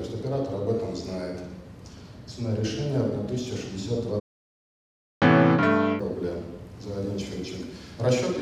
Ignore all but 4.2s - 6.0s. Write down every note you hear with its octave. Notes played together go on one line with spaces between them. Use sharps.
A2 C3 E3 B3 C#4
G2 A3